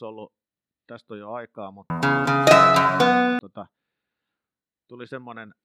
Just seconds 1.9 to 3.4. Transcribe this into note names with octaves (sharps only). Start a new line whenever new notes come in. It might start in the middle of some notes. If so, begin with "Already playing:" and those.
Already playing: E2
C#3
C#3
D#5
F#2 E5
F#2
B3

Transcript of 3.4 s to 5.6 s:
tota, tuli semmoinen